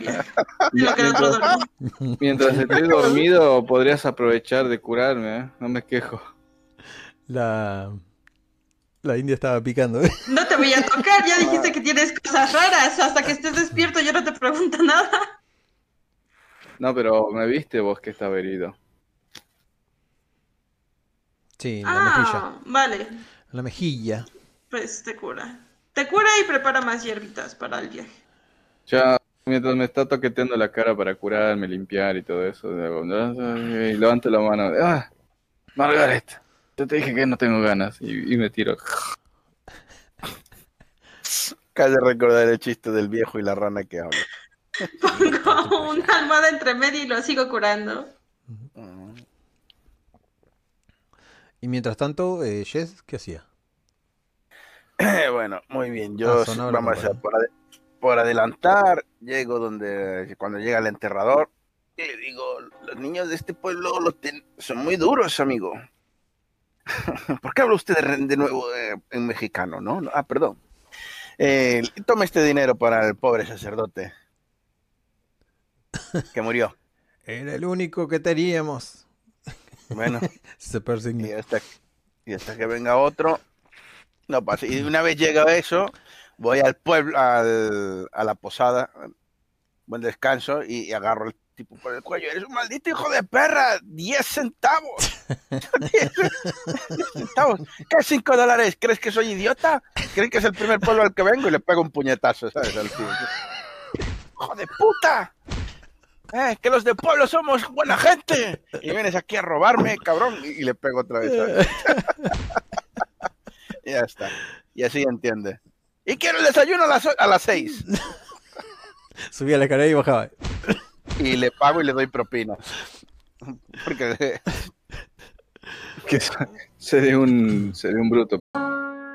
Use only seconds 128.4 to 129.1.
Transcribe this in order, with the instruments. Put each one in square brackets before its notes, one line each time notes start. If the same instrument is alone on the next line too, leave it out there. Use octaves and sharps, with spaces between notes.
[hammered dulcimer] C#4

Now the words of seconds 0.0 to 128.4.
viaje. Mientras estés dormido, podrías aprovechar de curarme, ¿eh? No me quejo. La. La India estaba picando. ¿eh? No te voy a tocar, ya dijiste que tienes cosas raras. Hasta que estés despierto, yo no te pregunto nada. No, pero me viste vos que estaba herido. Sí, la ah, mejilla. Vale. La mejilla. Pues te cura. Te cura y prepara más hierbitas para el viaje. Ya, mientras me está toqueteando la cara para curarme, limpiar y todo eso, y levanto la mano. Ah, Margaret, yo te dije que no tengo ganas y, me tiro. Calle recordar el chiste del viejo y la rana que habla. Pongo una almohada entre medio y lo sigo curando. Y mientras tanto, eh, Jess, ¿qué hacía? bueno, muy bien. Yo ah, vamos a por, adelantar, llego donde cuando llega el enterrador y le digo, los niños de este pueblo son muy duros, amigo. ¿Por qué habla usted de, nuevo eh, en mexicano, no? Ah, perdón. Eh, tome este dinero para el pobre sacerdote que murió. Era el único que teníamos. Bueno, se persigue. Y hasta, y hasta que venga otro, no pasa. Y una vez llega eso, voy al pueblo, al, a la posada, buen descanso, y, agarro el tipo por el cuello. Eres un maldito hijo de perra, 10 centavos. 10 centavos. ¿Qué 5 dólares? ¿Crees que soy idiota? ¿Crees que es el primer pueblo al que vengo? Y le pego un puñetazo, ¿sabes? Al ¡Hijo de puta! eh, que los de pueblo somos buena gente. Y vienes aquí a robarme, cabrón. Y, le pego otra vez. ya está. Y así entiende. Y quiero el desayuno a las, a las seis. Subía la escalera y bajaba. Y le pago y le doy propina. Porque... que seré un, seré un bruto,